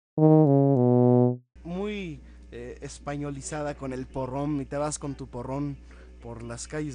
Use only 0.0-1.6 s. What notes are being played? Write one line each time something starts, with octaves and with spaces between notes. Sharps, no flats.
D#3
C#3
B2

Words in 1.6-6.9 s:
muy eh, españolizada con el porrón. Y te vas con tu porrón por las calles